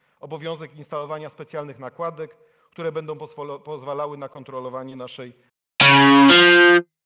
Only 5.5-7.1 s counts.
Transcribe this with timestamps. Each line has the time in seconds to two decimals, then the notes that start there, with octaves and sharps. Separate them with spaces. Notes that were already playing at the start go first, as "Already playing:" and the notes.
5.81 C#3
6.30 F3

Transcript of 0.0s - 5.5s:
obowiązek instalowania specjalnych nakładek, które będą pozwalały na kontrolowanie naszej